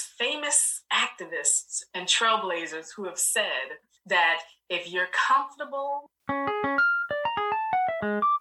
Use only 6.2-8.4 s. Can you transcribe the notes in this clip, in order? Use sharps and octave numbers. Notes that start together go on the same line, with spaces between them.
C#4
G#4
C#4
F6
D5
A#5
G#4
A5
F#5
E5
G#3
D6